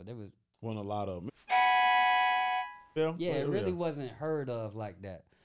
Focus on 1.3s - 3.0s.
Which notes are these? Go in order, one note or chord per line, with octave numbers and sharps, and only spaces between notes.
F#5 G#5 B5